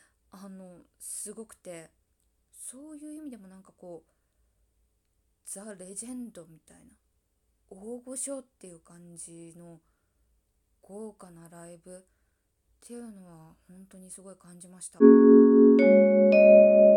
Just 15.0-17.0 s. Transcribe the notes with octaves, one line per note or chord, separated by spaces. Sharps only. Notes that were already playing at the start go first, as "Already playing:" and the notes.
Already playing: A#3 C#4 F#4 G#4
G#3 F#4 C#5
D#5